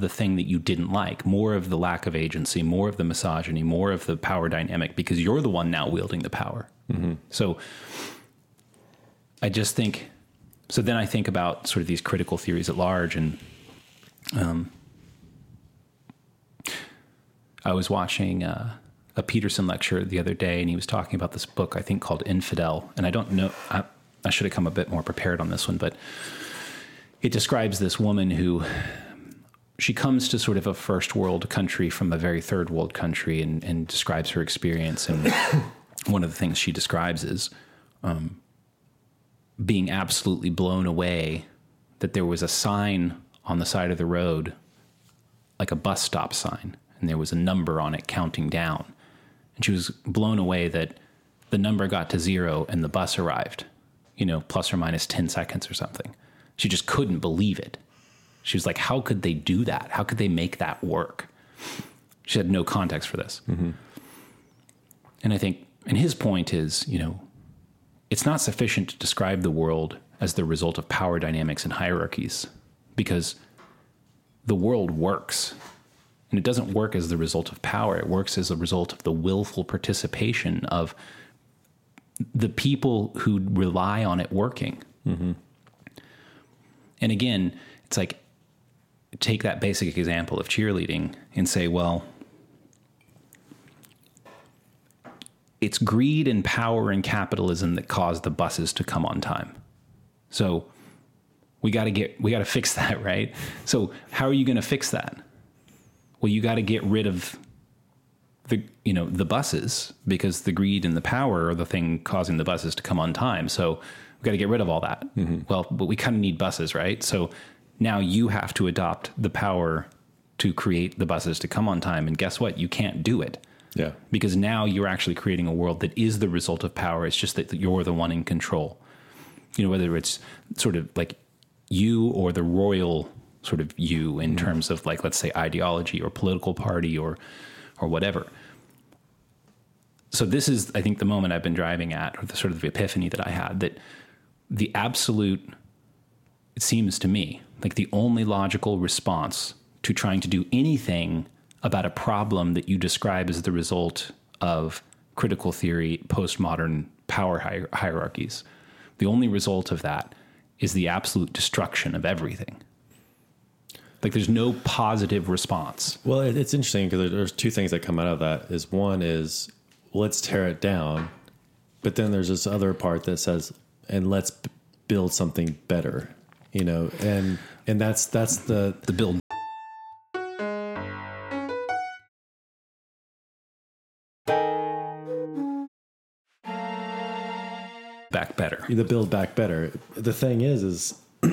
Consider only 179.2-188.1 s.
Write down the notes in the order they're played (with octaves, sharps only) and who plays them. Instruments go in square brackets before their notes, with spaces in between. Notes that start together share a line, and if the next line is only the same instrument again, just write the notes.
[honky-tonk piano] A5
F#4
G#3
G1
C#4
B4
F#5
[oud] D#3 [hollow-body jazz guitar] A4 D#5 G5 [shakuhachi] G#5
[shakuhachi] B4
C#4
[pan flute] F#3 [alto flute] A3 [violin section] A#3 F5 A#5 [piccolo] A5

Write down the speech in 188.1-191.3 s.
back better. the build back better. The thing is, is